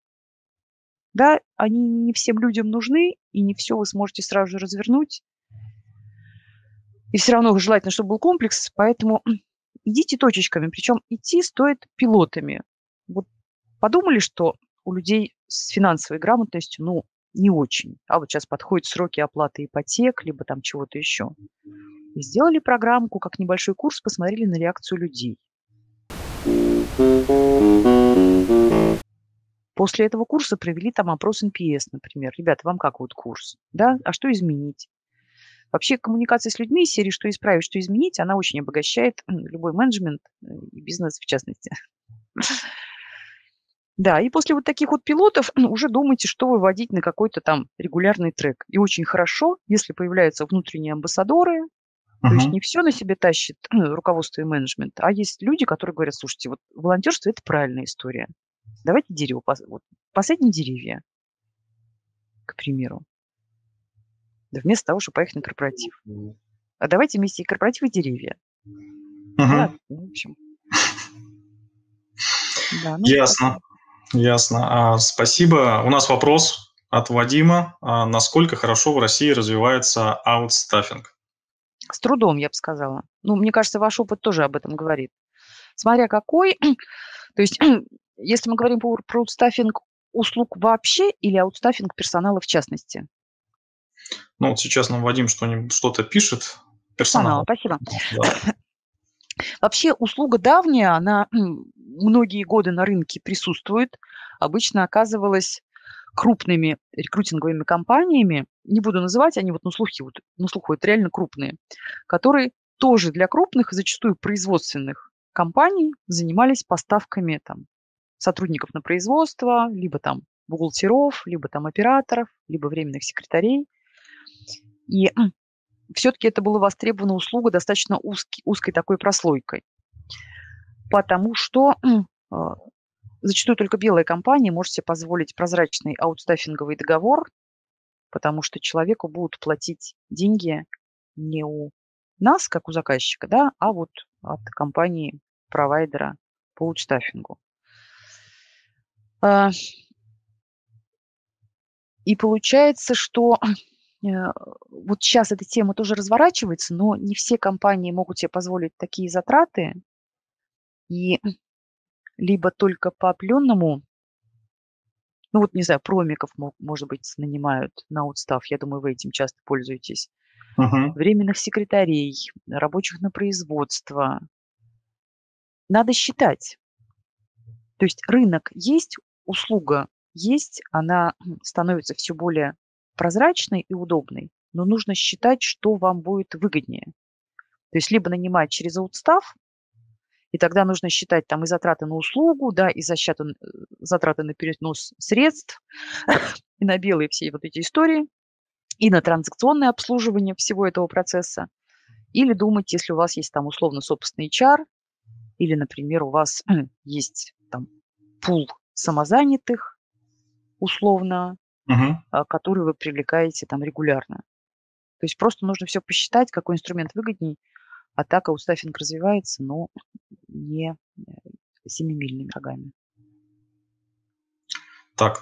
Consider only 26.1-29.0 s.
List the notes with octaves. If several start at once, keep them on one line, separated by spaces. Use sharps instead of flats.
A#1
C3
C#3
G#2
B2
F#2
A#2
A1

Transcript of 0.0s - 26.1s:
Да, они не всем людям нужны, и не все вы сможете сразу же развернуть. И все равно желательно, чтобы был комплекс, поэтому идите точечками. Причем идти стоит пилотами. Вот подумали, что у людей с финансовой грамотностью, ну, не очень. А вот сейчас подходят сроки оплаты ипотек, либо там чего-то еще. И сделали программку, как небольшой курс, посмотрели на реакцию людей.